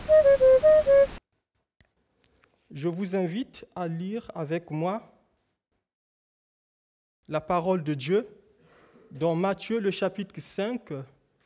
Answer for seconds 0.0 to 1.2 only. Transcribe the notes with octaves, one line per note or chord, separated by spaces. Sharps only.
D#5
C#5
C5
D#5
C#5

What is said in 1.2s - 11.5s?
Je vous invite à lire avec moi la parole de Dieu dans Matthieu le chapitre 5.